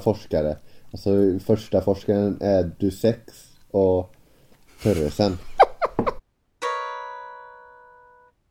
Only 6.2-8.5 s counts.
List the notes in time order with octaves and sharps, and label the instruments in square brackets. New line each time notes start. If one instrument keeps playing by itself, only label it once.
[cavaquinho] A#4 B4 C#5 D#5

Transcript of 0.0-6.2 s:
forskare. Alltså första forskaren är Dusex och Törresen.